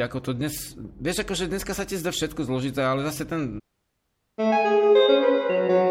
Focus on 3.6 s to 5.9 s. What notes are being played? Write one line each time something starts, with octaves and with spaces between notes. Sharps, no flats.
A3
G#5
G#4
G#4
C5
C#4
B4
F#3
F#3